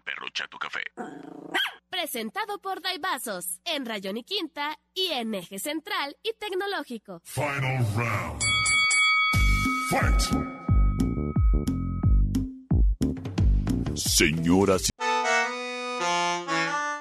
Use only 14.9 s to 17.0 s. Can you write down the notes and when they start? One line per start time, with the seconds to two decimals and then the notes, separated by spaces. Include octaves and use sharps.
15.00 B3 A4
15.24 A#3 E5 F#5
15.44 B3
16.00 F3
16.48 E3 C#4
16.66 D4